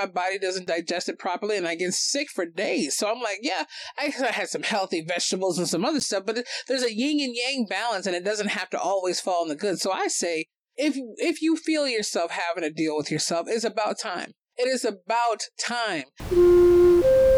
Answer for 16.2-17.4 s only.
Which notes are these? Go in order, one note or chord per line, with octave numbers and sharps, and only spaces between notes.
F#4
F4
C5